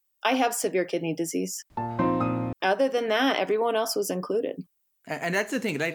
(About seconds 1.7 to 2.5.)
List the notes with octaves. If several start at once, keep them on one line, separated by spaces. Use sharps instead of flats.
A#2 A5
F3 C4 D#4 C6
A#2 D#6